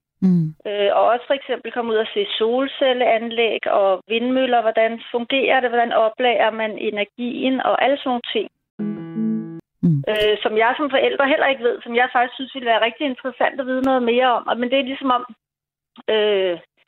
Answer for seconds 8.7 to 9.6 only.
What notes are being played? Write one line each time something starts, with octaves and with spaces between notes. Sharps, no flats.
E3 G#3
E3
A3